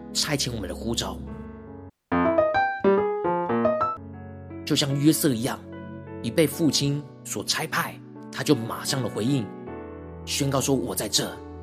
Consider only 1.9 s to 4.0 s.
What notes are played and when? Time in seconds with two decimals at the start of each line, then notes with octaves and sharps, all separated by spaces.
2.12 F2
2.25 E4
2.38 D#5
2.54 G5
2.84 G3
2.98 G#4
3.24 F3
3.49 A#2
3.65 D#5
3.81 E6